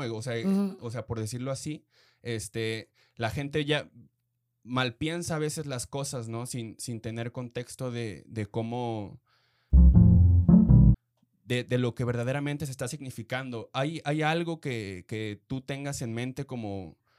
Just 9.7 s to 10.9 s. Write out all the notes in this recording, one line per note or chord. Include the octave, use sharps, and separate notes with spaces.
C2 F3
E1 A2 F3
F2
F3 F#3 G#3 A3
A#1 B2 D#3 G3